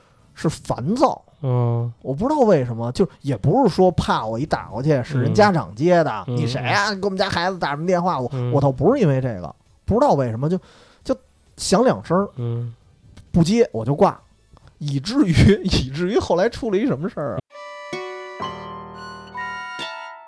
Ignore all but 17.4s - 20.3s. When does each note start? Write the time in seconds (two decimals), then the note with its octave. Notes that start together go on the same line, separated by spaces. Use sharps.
17.52 D5 B5
17.93 F#4 C#6
18.40 D#1 C6 F#7
18.96 F#6
19.34 F#5 B5 F6 A#6
19.79 E5 A5 A#5